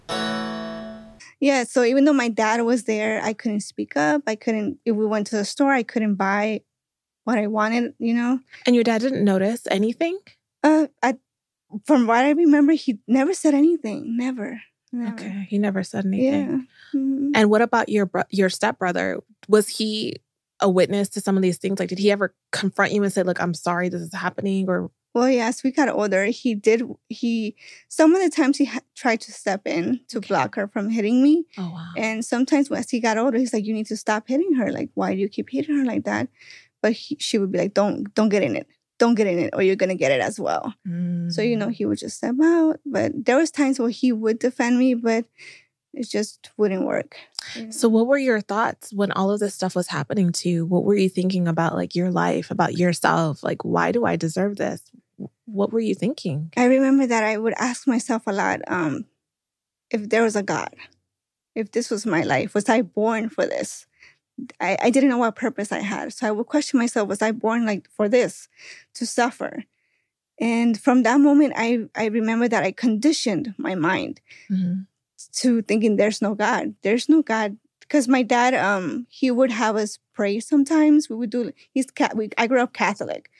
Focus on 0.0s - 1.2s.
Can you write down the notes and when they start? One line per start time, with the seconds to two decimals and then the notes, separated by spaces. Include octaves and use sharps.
0.09 E3 A3 F#4 C#5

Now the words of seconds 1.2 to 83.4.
yeah. So even though my dad was there, I couldn't speak up. I couldn't, if we went to the store, I couldn't buy what I wanted, you know? And your dad didn't notice anything? Uh, I, from what I remember, he never said anything. Never. Never. Okay. He never said anything. Yeah. Mm-hmm. And what about your bro- your stepbrother? Was he a witness to some of these things? Like, did he ever confront you and say, "Look, I'm sorry, this is happening," or well, yes, we got older. He did. He some of the times he ha- tried to step in to okay. block her from hitting me. Oh wow! And sometimes as he got older, he's like, "You need to stop hitting her. Like, why do you keep hitting her like that?" But he, she would be like, "Don't, don't get in it. Don't get in it, or you're gonna get it as well." Mm. So you know, he would just step out. But there was times where he would defend me, but it just wouldn't work. So what were your thoughts when all of this stuff was happening to you? What were you thinking about like your life, about yourself? Like why do I deserve this? What were you thinking? I remember that I would ask myself a lot um if there was a God. If this was my life, was I born for this? I, I didn't know what purpose I had. So I would question myself, was I born like for this? To suffer. And from that moment I I remember that I conditioned my mind mm-hmm to thinking there's no God. There's no God because my dad um he would have us pray sometimes. We would do he's cat we I grew up Catholic.